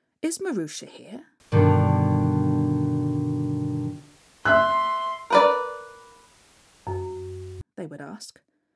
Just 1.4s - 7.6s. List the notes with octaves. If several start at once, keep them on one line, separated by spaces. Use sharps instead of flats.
G2 B2 D3 D#3
E5 C6 E6 F#6
A#4 B4 D5
F#2